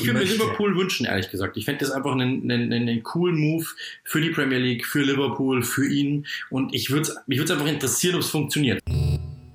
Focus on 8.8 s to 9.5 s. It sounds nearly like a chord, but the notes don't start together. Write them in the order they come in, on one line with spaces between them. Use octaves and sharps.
E2 B2 D3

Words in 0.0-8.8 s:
Ich würde mir Liverpool wünschen, ehrlich gesagt. Ich fände das einfach einen, einen, einen coolen Move für die Premier League, für Liverpool, für ihn. Und ich würde mich würde einfach interessieren, ob es funktioniert.